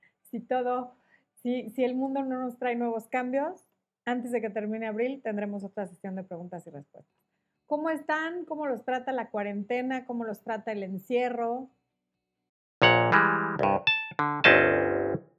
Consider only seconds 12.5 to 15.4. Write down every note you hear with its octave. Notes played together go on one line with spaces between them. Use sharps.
A#1 A#2 C#5 F#5
E3 G3 G#3
C2 G2
A5
D3
G1 D2 C4 C#4 D#5 A5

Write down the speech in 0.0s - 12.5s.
Si todo, si, si el mundo no nos trae nuevos cambios, antes de que termine abril tendremos otra sesión de preguntas y respuestas. ¿Cómo están? ¿Cómo los trata la cuarentena? ¿Cómo los trata el encierro?